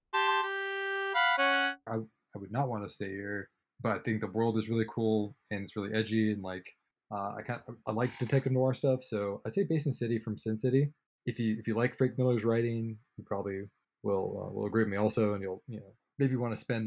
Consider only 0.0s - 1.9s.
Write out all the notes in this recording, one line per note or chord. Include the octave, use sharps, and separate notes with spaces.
G4 A5 C6
G4
F5 F#5 B5
C#4 C#5 F#5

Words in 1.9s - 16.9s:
I I would not want to stay here, but I think the world is really cool and it's really edgy and like uh, I kind I like detective noir stuff. So I'd say Basin City from Sin City. If you if you like Frank Miller's writing, you probably will uh, will agree with me also, and you'll you know maybe want to spend